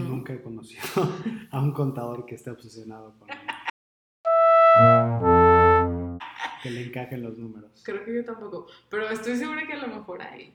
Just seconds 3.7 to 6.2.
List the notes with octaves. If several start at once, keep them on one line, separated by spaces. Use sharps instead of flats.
E5
A#2
F2 A4